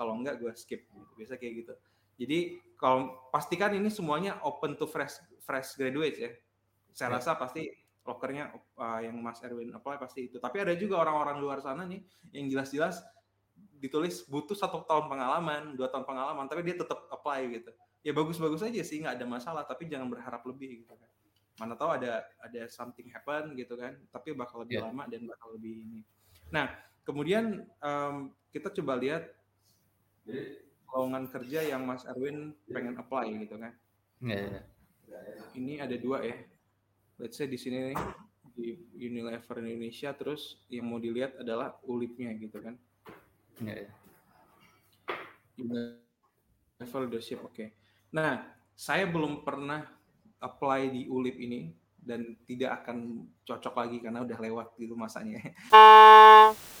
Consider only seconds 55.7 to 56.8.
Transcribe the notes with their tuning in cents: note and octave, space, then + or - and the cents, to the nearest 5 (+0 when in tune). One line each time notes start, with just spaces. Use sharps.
A3 -25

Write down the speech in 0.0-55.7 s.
Kalau nggak gue skip. Gitu. Biasa kayak gitu. Jadi kalau pastikan ini semuanya open to fresh fresh graduates ya. Saya ya. rasa pasti lokernya uh, yang Mas Erwin apply pasti itu. Tapi ada juga orang-orang luar sana nih yang jelas-jelas ditulis butuh satu tahun pengalaman, dua tahun pengalaman, tapi dia tetap apply gitu. Ya bagus-bagus aja sih, nggak ada masalah. Tapi jangan berharap lebih gitu kan. Mana tahu ada ada something happen gitu kan. Tapi bakal lebih yeah. lama dan bakal lebih ini. Nah kemudian um, kita coba lihat. Jadi lowongan kerja yang Mas Erwin pengen apply gitu kan. Yeah. Ini ada dua ya. Let's say di sini nih di Unilever Indonesia terus yang mau dilihat adalah ulipnya gitu kan. Yeah. Unilever leadership oke. Okay. Nah, saya belum pernah apply di ulip ini dan tidak akan cocok lagi karena udah lewat gitu masanya.